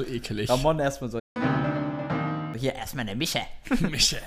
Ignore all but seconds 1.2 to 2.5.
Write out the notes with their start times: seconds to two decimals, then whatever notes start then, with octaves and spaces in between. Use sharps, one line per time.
1.36 B3
1.40 D2 C3 D#3 C4
1.64 D4
1.76 D4
1.99 D4
2.10 D#2 D#3 C4